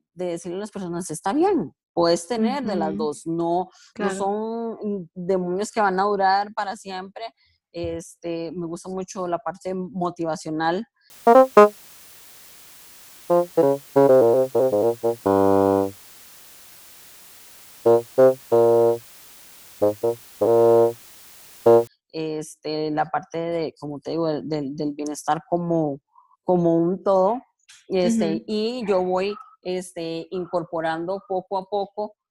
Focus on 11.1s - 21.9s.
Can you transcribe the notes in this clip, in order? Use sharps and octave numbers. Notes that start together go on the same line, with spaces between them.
A#3
C4
G#3
F3
E3
C#3
C#3
C3
A#2
C3
A#2
C3
G#2
A#2
A#2
G2
A#2
C3
A#2
G#2
A#2
G#2
A#2
A#2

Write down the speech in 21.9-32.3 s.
este, la parte de, como te digo, del, del bienestar como, como un todo. Este, Y yo voy este, incorporando poco a poco